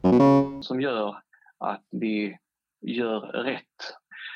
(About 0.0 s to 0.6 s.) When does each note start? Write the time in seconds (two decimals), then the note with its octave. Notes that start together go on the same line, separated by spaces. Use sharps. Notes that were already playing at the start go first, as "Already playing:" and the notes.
0.04 F#2
0.12 B2
0.19 C#3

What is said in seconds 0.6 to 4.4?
som gör att vi gör rätt